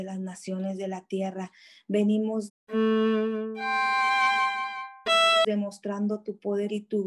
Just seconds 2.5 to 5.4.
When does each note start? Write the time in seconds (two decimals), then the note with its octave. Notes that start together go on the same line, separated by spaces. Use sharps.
2.71 A3
3.59 G5 C6
5.07 E5